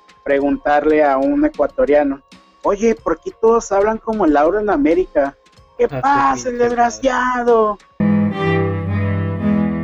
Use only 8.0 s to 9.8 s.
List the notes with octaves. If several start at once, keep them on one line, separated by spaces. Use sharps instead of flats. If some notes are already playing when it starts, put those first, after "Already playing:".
Already playing: G#2 E3
G2 E3 G4
G2 E3 G#3
E2 E3 G#3